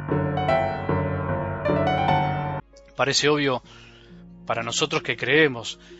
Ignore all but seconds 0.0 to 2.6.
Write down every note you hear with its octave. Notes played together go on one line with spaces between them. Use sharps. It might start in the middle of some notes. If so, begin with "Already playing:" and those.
Already playing: G1
F#2 D3
F#5
G1 E5 G5
F#2 D3
G1
F#2 D3 D5
E5
F#5
G5
G1 F#5 A5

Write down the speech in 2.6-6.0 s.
Parece obvio para nosotros que creemos,